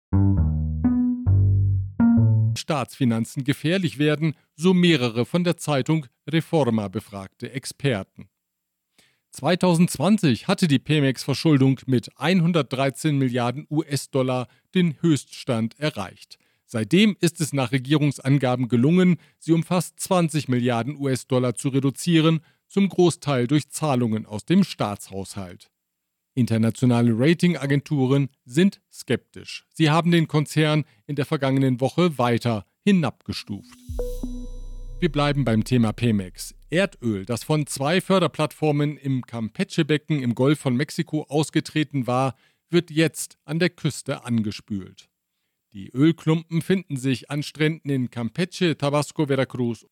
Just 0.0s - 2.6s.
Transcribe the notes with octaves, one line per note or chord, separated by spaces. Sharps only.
G2
D#2
B3
G1
A#3
A2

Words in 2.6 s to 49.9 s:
Staatsfinanzen gefährlich werden, so mehrere von der Zeitung Reforma befragte Experten. 2020 hatte die Pemex-Verschuldung mit 113 Milliarden US-Dollar den Höchststand erreicht. Seitdem ist es nach Regierungsangaben gelungen, sie um fast 20 Milliarden US-Dollar zu reduzieren, zum Großteil durch Zahlungen aus dem Staatshaushalt. Internationale Ratingagenturen sind skeptisch. Sie haben den Konzern in der vergangenen Woche weiter hinabgestuft. Wir bleiben beim Thema Pemex. Erdöl, das von zwei Förderplattformen im Campeche-Becken im Golf von Mexiko ausgetreten war, wird jetzt an der Küste angespült. Die Ölklumpen finden sich an Stränden in Campeche, Tabasco, Veracruz